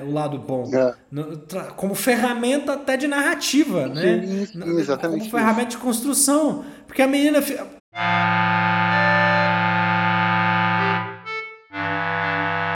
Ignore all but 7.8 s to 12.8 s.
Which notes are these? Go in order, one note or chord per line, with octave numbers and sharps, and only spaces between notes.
A2 F3 F5
D5
G4
A4
G2 E3 D4
D4